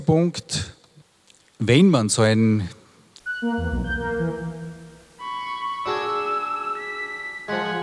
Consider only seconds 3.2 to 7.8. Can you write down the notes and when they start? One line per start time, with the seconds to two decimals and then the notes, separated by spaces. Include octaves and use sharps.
3.26 F#6
3.42 A#3
3.58 E2
3.72 B1
3.84 G6
3.96 A#3
4.19 E3
5.20 B5 C#6
5.86 D4 F#4 G#4 E6
6.78 B6
7.48 F3 G#3 F#5 G#5